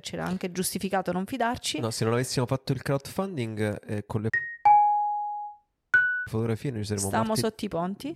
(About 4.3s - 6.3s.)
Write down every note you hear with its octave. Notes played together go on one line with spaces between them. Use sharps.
A#6
G#5
F#6